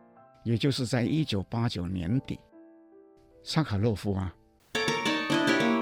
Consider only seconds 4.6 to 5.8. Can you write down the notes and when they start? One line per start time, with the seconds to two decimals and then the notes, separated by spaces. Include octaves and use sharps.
4.75 A4 C#5 A#5 D6
4.88 A#4 A#5
5.05 D#4 C#5 D5 A5
5.30 D4 E4 D#5
5.47 E4 G4 C#5
5.60 A#3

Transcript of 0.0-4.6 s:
也就是在一九八九年底，沙卡洛夫啊，